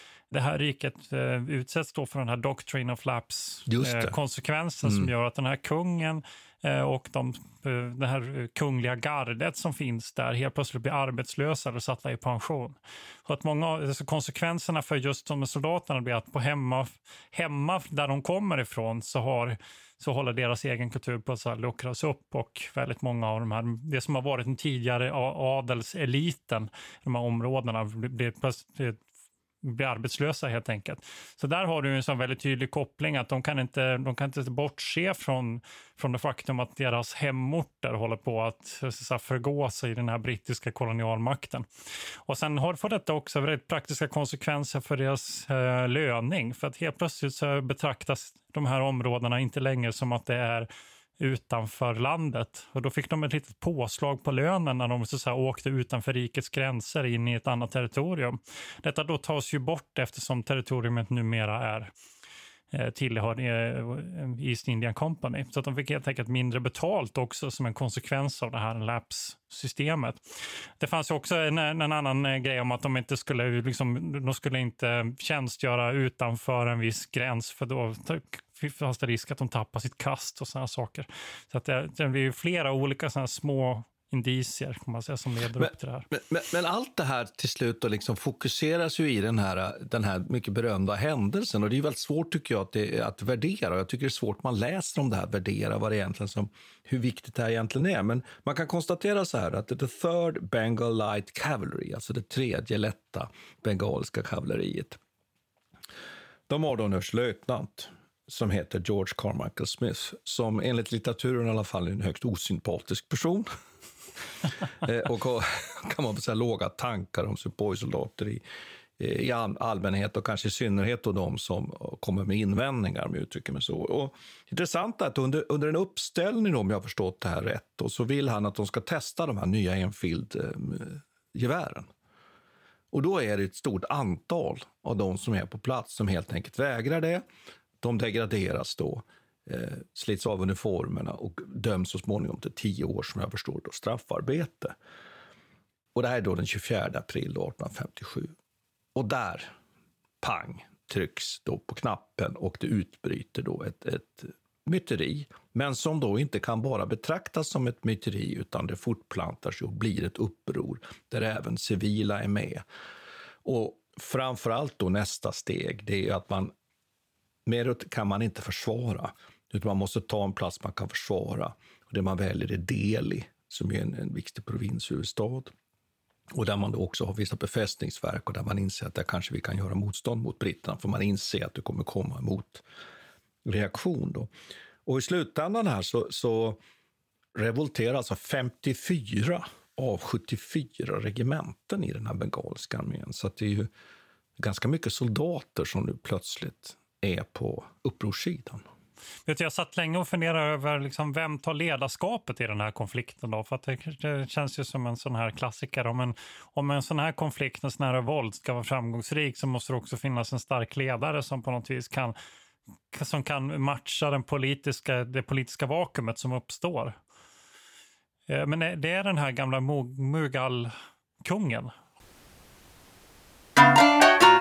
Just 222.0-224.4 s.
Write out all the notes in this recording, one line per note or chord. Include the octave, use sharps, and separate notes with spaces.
C#3 B3 F5
D4 F5 A#5
F#4 C#5 D#5 F#5 G5
A#2 F4 F#4 A#5